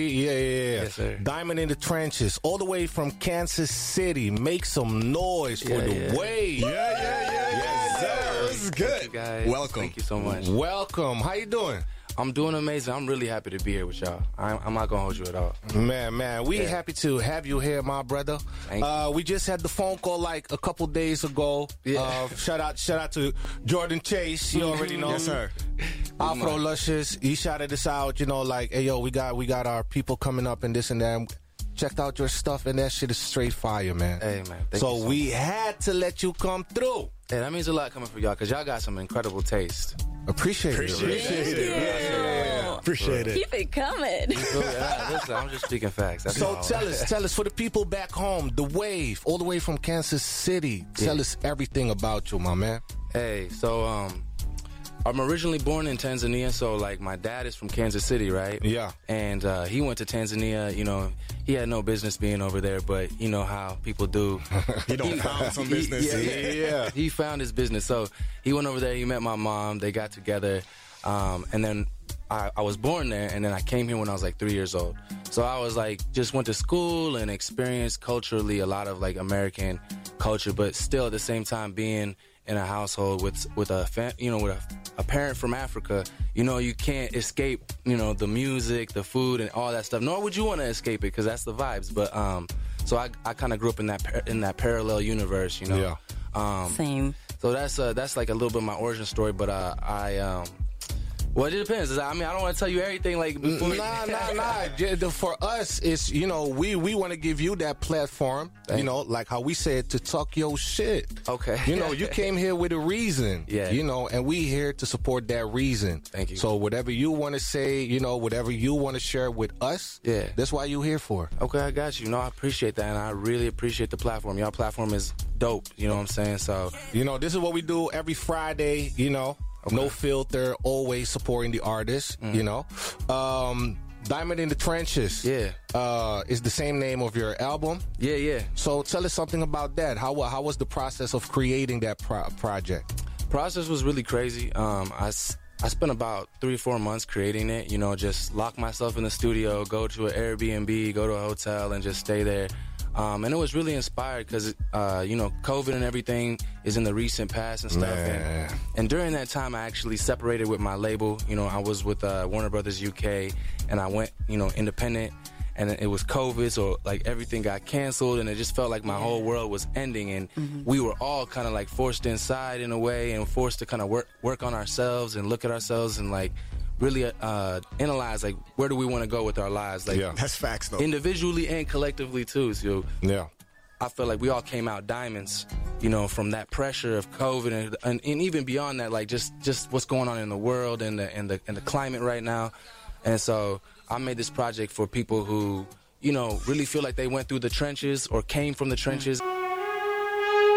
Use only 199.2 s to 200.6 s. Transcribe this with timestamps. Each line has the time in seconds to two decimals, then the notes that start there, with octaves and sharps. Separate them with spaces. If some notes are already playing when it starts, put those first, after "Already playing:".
Already playing: F#4
199.58 G#4
200.19 G#4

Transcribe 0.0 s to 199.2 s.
Yeah, yeah, yeah. Yes, sir. Diamond in the trenches, all the way from Kansas City. Make some noise for Yeah, The yeah. WAV. Yeah, yeah, yeah. Yes, sir. This is good. Thank you guys. Welcome. Thank you so much. Welcome. How you doing? I'm doing amazing. I'm really happy to be here with y'all. I'm, I'm not gonna hold you at all. Man, man, we Yeah. happy to have you here, my brother. Uh, we just had the phone call like a couple days ago. Uh, shout out, shout out to Jordan Chase. You already know, Yes, sir. Afro Luscious. He shouted us out. You know, like, hey, yo, we got we got our people coming up and this and that. Checked out your stuff and that shit is straight fire, man. Hey, man. thank so you so we much. had to let you come through. Yeah, that means a lot coming from y'all because y'all got some incredible taste. Appreciate, Appreciate it. it. Yeah. Appreciate it. Keep it coming. Yeah, listen, I'm just speaking facts. That's So all. tell us, tell us for the people back home, the WAV, all the way from Kansas City. Tell Yeah. us everything about you, my man. Hey, so um, I'm originally born in Tanzania. So like, my dad is from Kansas City, right? Yeah. And uh, he went to Tanzania. You know, he had no business being over there, but you know how people do. He done found some business. Yeah, yeah, yeah. he found his business. So he went over there. He met my mom. They got together, um, and then I, I was born there. And then I came here when I was like three years old. So I was like, just went to school and experienced culturally a lot of like American culture, but still at the same time being in a household with with a fa- you know with a, a parent from Africa. You know, you can't escape you know the music, the food, and all that stuff. Nor would you want to escape it because that's the vibes. But um, so I I kind of grew up in that par- in that parallel universe. You know. Yeah. Um, Same. So that's uh, that's like a little bit of my origin story, but uh, I um, well, it depends. I mean, I don't want to tell you everything like before. Nah, nah, nah. For us, it's you know we we want to give you that platform. You know, like how we said to talk your shit. Okay. You know, you came here with a reason. Yeah. You know, and we here to support that reason. Thank you. So whatever you want to say, you know, whatever you want to share with us. Yeah. That's why you here for. Okay, I got you. No, I appreciate that, and I really appreciate the platform. Y'all platform is dope. You know what I'm saying? So You know, this is what we do every Friday, you know. No filter, always supporting the artist, you know. Um Diamond in the Trenches. Yeah. Uh is the same name of your album. yeah, yeah. So tell us something about that. How how was the process of creating that pro- project? process was really crazy. Um, I, s- I spent about three or four months creating it. You know, just lock myself in the studio, go to an Airbnb, go to a hotel, and just stay there. Um, and it was really inspired because, uh, you know, COVID and everything is in the recent past and stuff. And, and during that time, I actually separated with my label. You know, I was with uh, Warner Brothers UK, and I went, you know, independent. And it was COVID, so like everything got canceled, and it just felt like my whole world was ending. And we were all kind of like forced inside in a way, and forced to kind of work work on ourselves and look at ourselves and like really uh, analyze like where do we want to go with our lives, like Yeah. That's facts, though. individually and collectively too. So Yeah. I feel like we all came out diamonds, you know, from that pressure of COVID and, and, and even beyond that, like just just what's going on in the world and the and the and the climate right now. And so I made this project for people who, you know, really feel like they went through the trenches or came from the trenches